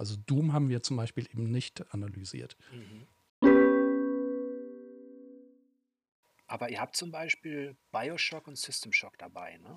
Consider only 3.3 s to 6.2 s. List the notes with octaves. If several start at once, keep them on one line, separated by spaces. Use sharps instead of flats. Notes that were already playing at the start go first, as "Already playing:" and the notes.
B3 C#4 G4 B4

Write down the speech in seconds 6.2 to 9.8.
Aber ihr habt zum Beispiel Bioshock und System Shock dabei, ne?